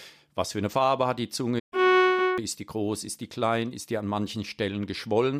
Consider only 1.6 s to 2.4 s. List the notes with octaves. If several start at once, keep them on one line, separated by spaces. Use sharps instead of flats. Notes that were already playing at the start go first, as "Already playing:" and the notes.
F#4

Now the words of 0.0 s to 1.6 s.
was für eine Farbe hat die Zunge?